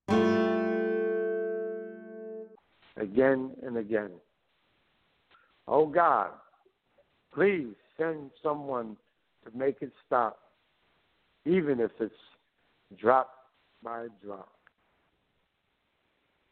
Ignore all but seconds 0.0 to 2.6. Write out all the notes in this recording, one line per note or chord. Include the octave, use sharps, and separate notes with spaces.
G3 A3 F4